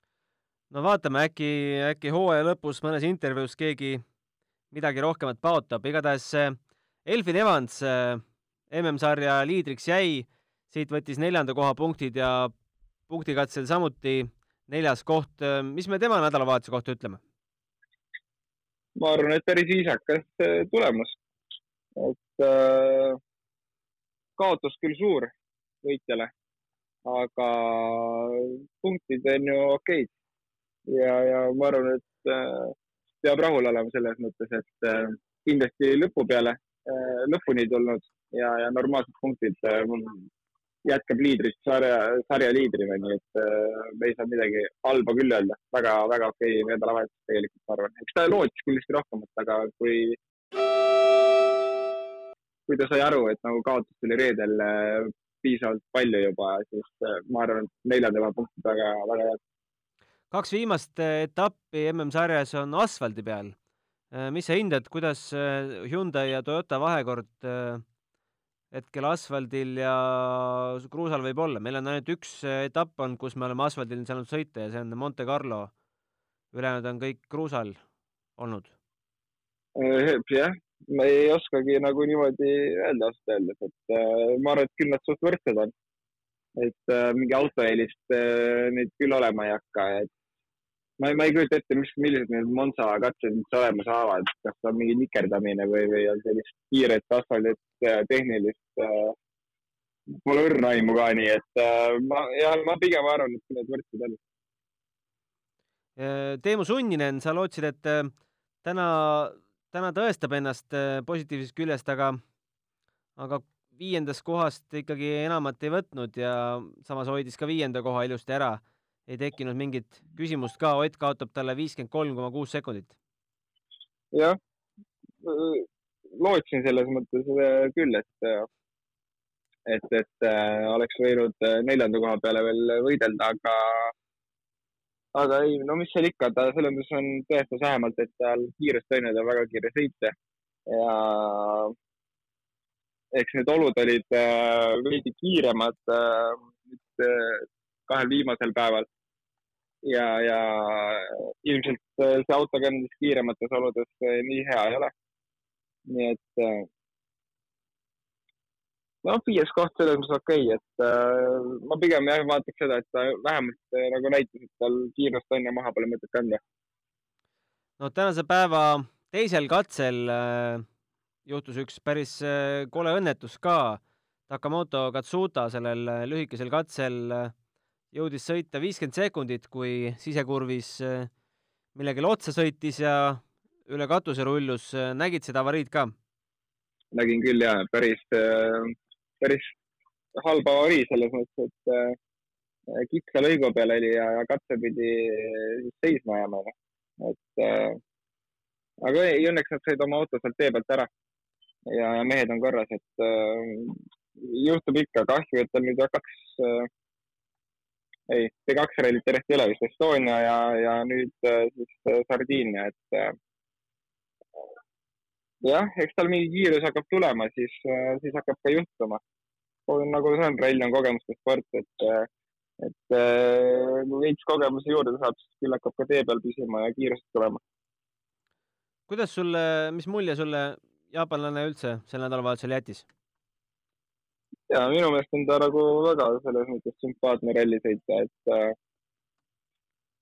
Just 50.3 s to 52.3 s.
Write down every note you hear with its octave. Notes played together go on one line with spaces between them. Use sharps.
G4 E5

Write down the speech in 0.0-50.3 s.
no vaatame, äkki, äkki hooaja lõpus mõnes intervjuus keegi midagi rohkemat paotab, igatahes äh, Elfin Evans äh, MM-sarja liidriks jäi, siit võttis neljanda koha punktid ja punktikatsel samuti neljas koht. mis me tema nädalavahetuse kohta ütleme? ma arvan, et päris viisakas tulemus, et äh, kaotus küll suur võitjale, aga punktid on ju okeid. ja, ja ma arvan, et äh, peab rahul olema selles mõttes, et äh, kindlasti lõpu peale äh,, lõpuni tulnud ja, ja normaalsed punktid äh, jätkab liidrist sarja, sarja liidrina, nii et äh, me ei saa midagi halba küll öelda väga,. väga-väga okei okay, nädalavahetus tegelikult, ma arvan. eks ta lootis kindlasti rohkemat, aga kui